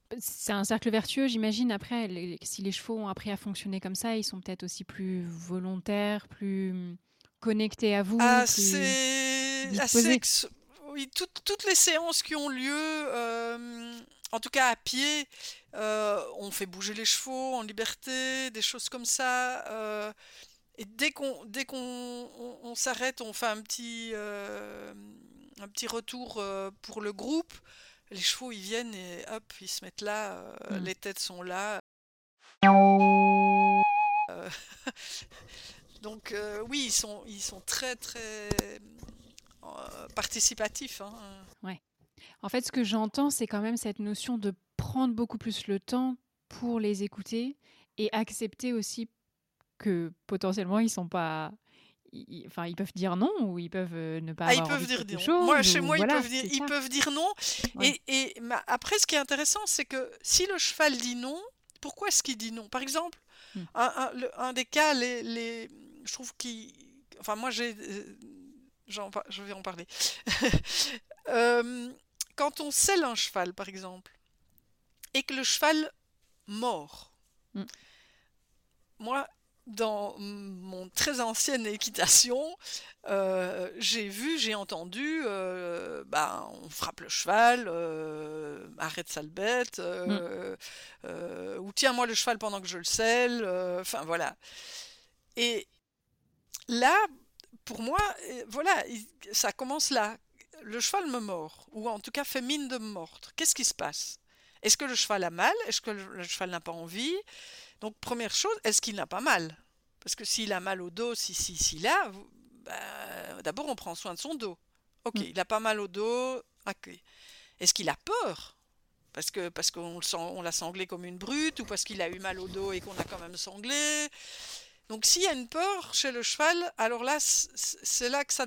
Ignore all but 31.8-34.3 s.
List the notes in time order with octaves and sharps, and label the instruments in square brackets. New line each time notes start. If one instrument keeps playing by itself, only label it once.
[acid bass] G3 [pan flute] G5
[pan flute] G#5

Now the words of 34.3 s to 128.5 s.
euh. Donc euh, oui, ils sont, ils sont très très euh, participatifs. hein. En fait, ce que j'entends, c'est quand même cette notion de prendre beaucoup plus le temps pour les écouter et accepter aussi que potentiellement ils sont pas. Ils- Enfin, ils peuvent dire non ou ils peuvent euh, ne pas Ah, ils avoir peuvent envie de dire non. Moi, chez ou moi, voilà, ils, peuvent dire, ils peuvent non. Ouais. Et, après, ce qui est intéressant, c'est que si le cheval dit non, pourquoi est-ce qu'il dit non? Par exemple, Hmm. un, un- le- un des cas, les, les, je trouve qu'il... Enfin, moi, j'ai... euh, je vais en parler. Euh, quand on selle un cheval, par exemple, et que le cheval mord, Hmm. moi, dans mon très ancienne équitation, euh, j'ai vu, j'ai entendu, euh, bah, on frappe le cheval, euh, arrête sale bête, euh, euh, ou tiens-moi le cheval pendant que je le selle, enfin voilà. Et là, pour moi, voilà, il- ça commence là. Le cheval me mord, ou en tout cas fait mine de me mordre. Qu'est-ce qui se passe? Est-ce que le cheval a mal? Est-ce que le cheval n'a pas envie? Donc première chose, est-ce qu'il n'a pas mal? Parce que s'il a mal au dos, si, si, si là, bah, d'abord on prend soin de son dos. Ok, Mm. il a pas mal au dos. Ok. Est-ce qu'il a peur? Parce que parce qu'on le sent- on l'a sanglé comme une brute ou parce qu'il a eu mal au dos et qu'on a quand même sanglé? Donc s'il y a une peur chez le cheval, alors là c'est là que ça